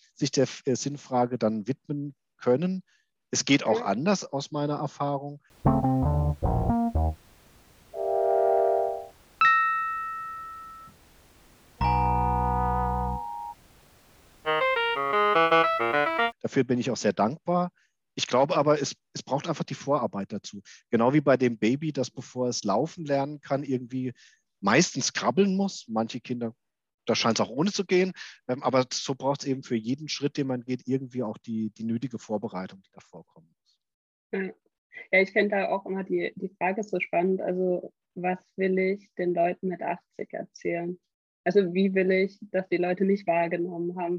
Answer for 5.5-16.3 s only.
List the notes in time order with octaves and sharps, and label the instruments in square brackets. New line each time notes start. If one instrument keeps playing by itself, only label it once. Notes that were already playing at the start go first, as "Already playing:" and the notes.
[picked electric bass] D#1 C#3 A3 C4
C3 C4
D#2 D3
E1 A#1
A#3
D#2
[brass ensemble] G4 A#4 D5 E5 F5 G5
[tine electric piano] E6 A#6
[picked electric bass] B1 [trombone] B3 [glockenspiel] G#5 A#5
[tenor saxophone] D#3
C5
A#4
C#3
G#3
E3
E3
E5
A#2
D3
E4
A#3